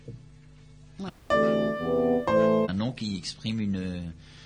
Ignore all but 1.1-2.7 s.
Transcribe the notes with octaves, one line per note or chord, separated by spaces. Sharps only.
D2 C3 E3 A3 D5
E2 C3 E3 B3
A2 E3 A3 C5